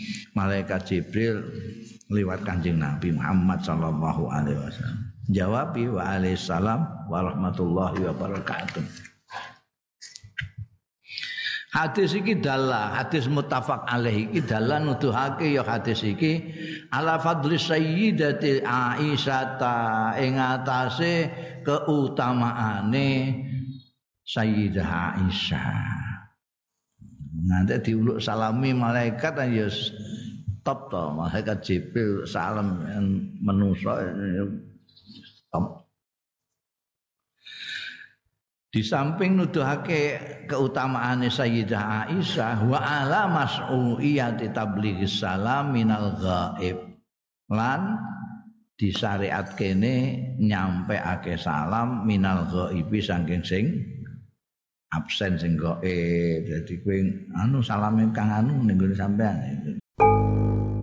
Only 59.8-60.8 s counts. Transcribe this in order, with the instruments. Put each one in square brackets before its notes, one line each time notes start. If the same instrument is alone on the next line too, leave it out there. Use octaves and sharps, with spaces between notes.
[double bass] G#1 [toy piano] A4 G#5